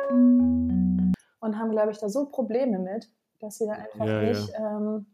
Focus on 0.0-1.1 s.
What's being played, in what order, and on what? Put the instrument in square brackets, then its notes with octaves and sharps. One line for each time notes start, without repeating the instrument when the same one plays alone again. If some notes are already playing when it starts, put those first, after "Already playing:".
Already playing: [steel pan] C#5
[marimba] B3
E2
F#3
F#3